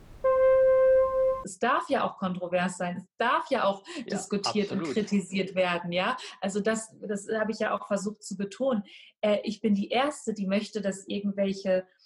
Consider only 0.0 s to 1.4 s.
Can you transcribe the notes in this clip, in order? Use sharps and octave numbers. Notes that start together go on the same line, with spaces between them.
C5